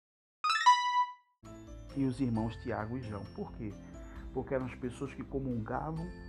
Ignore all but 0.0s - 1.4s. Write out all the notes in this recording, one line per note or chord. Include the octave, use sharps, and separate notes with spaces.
D#6
E6
A6
A#6
B5